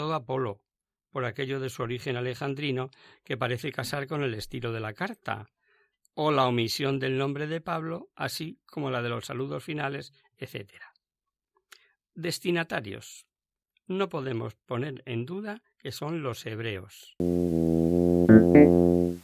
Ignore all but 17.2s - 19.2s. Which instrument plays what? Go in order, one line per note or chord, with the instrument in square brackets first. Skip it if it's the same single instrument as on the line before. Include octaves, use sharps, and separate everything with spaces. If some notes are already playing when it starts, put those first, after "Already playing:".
Already playing: [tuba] F2
E2
F2
[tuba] F2 [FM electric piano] A2
[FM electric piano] D3